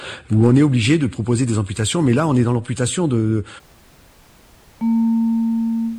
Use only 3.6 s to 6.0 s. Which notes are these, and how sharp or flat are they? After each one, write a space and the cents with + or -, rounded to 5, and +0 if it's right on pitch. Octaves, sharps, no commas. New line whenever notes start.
A#3 -40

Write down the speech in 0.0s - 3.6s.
Où on est obligé de proposer des amputations. Mais là, on est dans l'amputation de